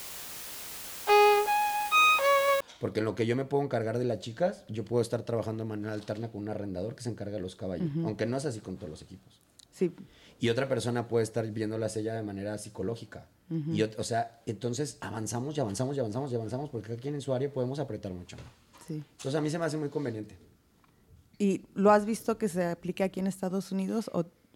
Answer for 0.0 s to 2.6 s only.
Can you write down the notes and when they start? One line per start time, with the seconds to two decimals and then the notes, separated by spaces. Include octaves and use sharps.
1.08 G#4
1.48 G#5
1.92 D#6
2.21 C#5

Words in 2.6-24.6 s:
Porque en lo que yo me puedo encargar de las chicas, yo puedo estar trabajando de manera alterna con un arrendador que se encarga de los caballos, aunque no es así con todos los equipos. Sí. Y otra persona puede estar viéndolas ella de manera psicológica. y, o sea, entonces avanzamos y avanzamos y avanzamos y avanzamos porque aquí en su área podemos apretar mucho. Sí. Entonces a mí se me hace muy conveniente. ¿Y lo has visto que se aplique aquí en Estados Unidos o,